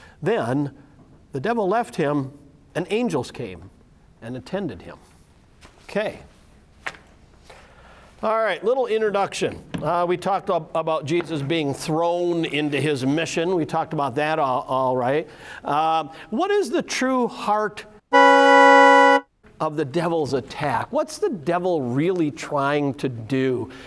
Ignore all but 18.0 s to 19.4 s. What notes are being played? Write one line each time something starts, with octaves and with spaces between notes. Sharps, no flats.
C#4 B4 B5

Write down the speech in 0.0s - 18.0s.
Then the devil left him, and angels came and attended him. Okay. All right, little introduction. Uh, we talked about Jesus being thrown into his mission. We talked about that all, all right. Uh, what is the true heart